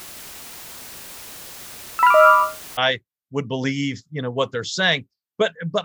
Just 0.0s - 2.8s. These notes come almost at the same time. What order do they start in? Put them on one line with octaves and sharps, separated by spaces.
E6 B5 F6 D6 D#5